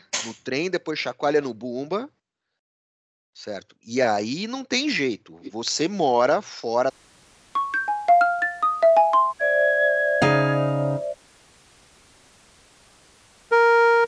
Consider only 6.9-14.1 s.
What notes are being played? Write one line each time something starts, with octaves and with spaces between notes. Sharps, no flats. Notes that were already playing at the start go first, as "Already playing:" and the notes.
C#6
G6
G#5
F5
F6
A6
D#6
E5
G#5
C6
C5 D5 E5 G#6
C#3 D#4 F5
A#4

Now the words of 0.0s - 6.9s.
no trem, depois chacoalha no bumba, certo? E aí não tem jeito. Você mora fora